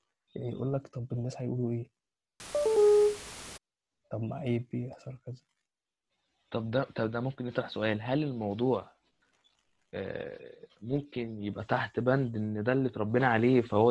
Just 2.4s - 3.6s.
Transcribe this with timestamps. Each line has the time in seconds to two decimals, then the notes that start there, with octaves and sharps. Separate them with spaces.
2.55 D5
2.66 A4
2.76 G#4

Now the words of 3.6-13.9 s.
طب ما عيب بيحصل كذا؟ طب ده طب ده ممكن نطرح سؤال. هل الموضوع آه، ممكن يبقى تحت بند إن ده اللي اتربينا عليه فهو